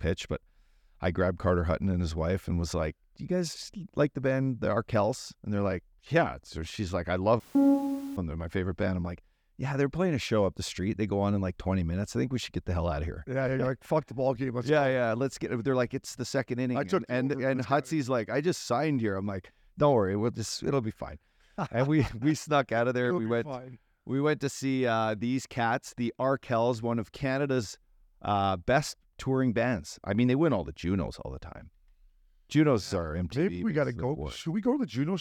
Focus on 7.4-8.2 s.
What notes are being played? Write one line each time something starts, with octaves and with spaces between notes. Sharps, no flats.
C#4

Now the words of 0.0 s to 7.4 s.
pitch. But I grabbed Carter Hutton and his wife and was like, "Do you guys like the band, the Arkells?" And they're like, "Yeah." So she's like, "I love